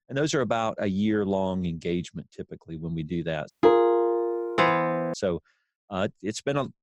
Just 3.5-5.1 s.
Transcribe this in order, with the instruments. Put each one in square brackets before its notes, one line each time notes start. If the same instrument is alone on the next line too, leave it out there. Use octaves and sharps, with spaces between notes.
[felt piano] F4 A#4 [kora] G#4
[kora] E3 B3 C5